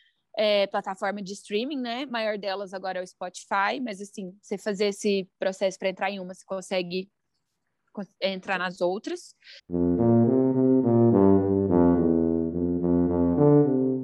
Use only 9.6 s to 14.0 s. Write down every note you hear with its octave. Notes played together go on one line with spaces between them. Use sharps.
F2
A#2
C3
C3
A#2
G2
G2
F2
E2
F2
F2
F2
D3
C3